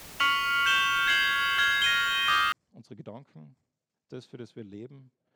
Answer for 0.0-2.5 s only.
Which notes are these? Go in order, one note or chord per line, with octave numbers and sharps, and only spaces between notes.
C#6 F6 B6 C#7 F7 F#7
G6 E7 G7
G#6 C7 E7 F#7
F6 G#6 G7
A#6 D#7 G7
D6 D#6 G6 G#6 A#6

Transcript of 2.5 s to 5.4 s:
unsere Gedanken, das, für das wir leben,